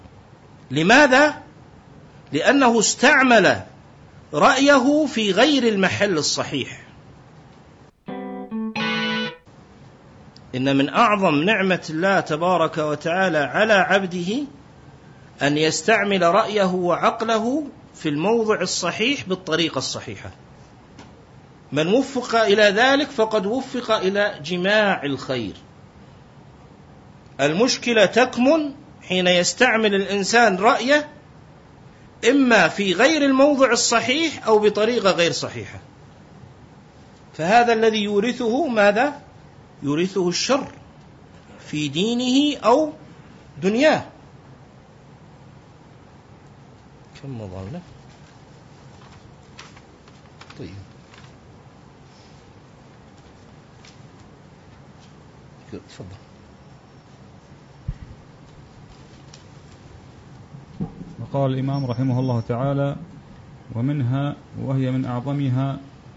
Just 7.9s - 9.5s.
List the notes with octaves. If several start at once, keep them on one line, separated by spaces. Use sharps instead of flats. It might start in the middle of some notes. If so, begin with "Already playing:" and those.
G3 B3 C4
A3
A3 A4 B4 C#5 G#5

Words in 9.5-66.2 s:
إن من أعظم نعمة الله تبارك وتعالى على عبده أن يستعمل رأيه وعقله في الموضع الصحيح بالطريقة الصحيحة. من وفق إلى ذلك فقد وفق إلى جماع الخير. المشكلة تكمن حين يستعمل الإنسان رأيه إما في غير الموضع الصحيح أو بطريقة غير صحيحة. فهذا الذي يورثه ماذا؟ يورثه الشر في دينه أو دنياه. كم مضى طيب. تفضل. وقال الإمام رحمه الله تعالى ومنها وهي من أعظمها